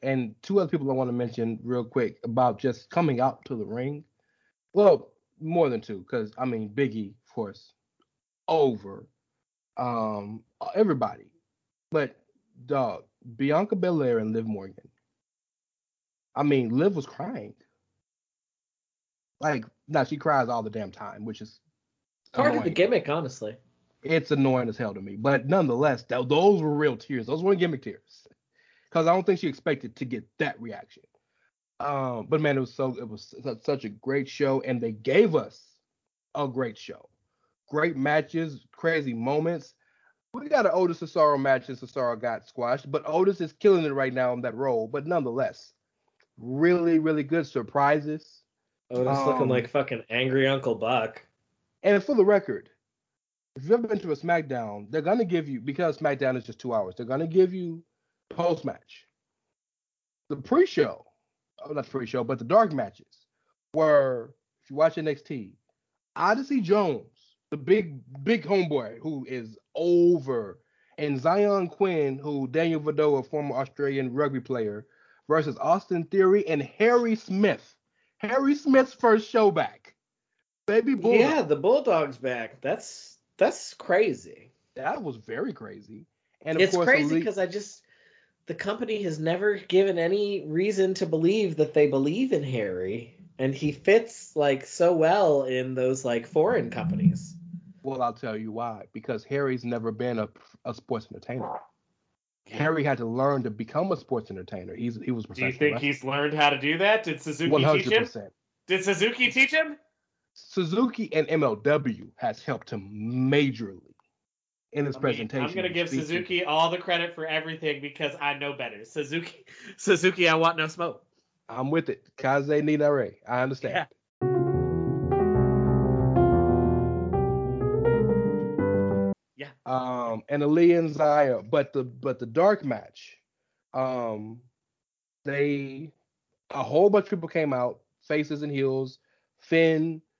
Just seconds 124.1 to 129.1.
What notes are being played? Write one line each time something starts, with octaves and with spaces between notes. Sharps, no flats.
C#3 F#4
C#3 F4
F#4
E2
E3
C#3
E2
G4
G#3 F#4
C2
G#3
C2
C3
C2
E2 F4
E2
B2
E2
E2
F#3
C2 G4
C2
B2
B2 G#4
C2 A4
A#4
G#3 A4
G3 A#4
D3
D3
G2 B4
G3
G3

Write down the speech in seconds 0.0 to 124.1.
And two other people I want to mention real quick about just coming out to the ring. Well, more than two, because I mean Biggie, of course, over. Um, everybody. But dog, Bianca Belair and Liv Morgan. I mean, Liv was crying. Like, now she cries all the damn time, which is part of the gimmick, honestly. it's annoying as hell to me. But nonetheless, th- those were real tears. Those weren't gimmick tears, because I don't think she expected to get that reaction. Um, but man, it was so it was such a great show, and they gave us a great show, great matches, crazy moments. We got an Otis Cesaro match, and Cesaro got squashed, but Otis is killing it right now in that role. But nonetheless, really, really good surprises. Otis Um, looking like fucking angry Uncle Buck. And for the record, if you've ever been to a SmackDown, they're gonna give you because SmackDown is just two hours. They're gonna give you post match. The pre-show, oh, not the pre-show, but the dark matches were if you watch NXT, Odyssey Jones, the big big homeboy who is over, and Zion Quinn, who Daniel Vidot, a former Australian rugby player, versus Austin Theory and Harry Smith. Harry Smith's first show back. Baby boy. Yeah, the Bulldog's back. That's that's crazy. That was very crazy. And of it's course, crazy because I just the company has never given any reason to believe that they believe in Harry, and he fits like so well in those like foreign companies. well, I'll tell you why. Because Harry's never been a, a sports entertainer. Harry had to learn to become a sports entertainer. He's he was Do you think he's learned how to do that? Did Suzuki one teach him? Did Suzuki teach him? Suzuki and MLW has helped him majorly in his I mean, presentation. I'm gonna give speaking. Suzuki all the credit for everything because I know better. Suzuki, Suzuki, I want no smoke. I'm with it. Kaze Ninare. I understand.